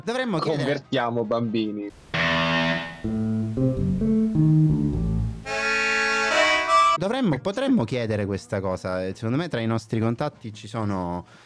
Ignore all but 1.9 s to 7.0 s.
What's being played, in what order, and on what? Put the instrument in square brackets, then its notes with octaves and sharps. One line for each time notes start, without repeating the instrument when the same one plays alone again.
[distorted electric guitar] E2
[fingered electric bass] A2
C3
F#1
A3
D#3
D2
A1
[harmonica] A3 C#4
D#4 E4 F#4
E4 E5 D6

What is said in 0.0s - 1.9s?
Dovremmo chiedere, convertiamo bambini.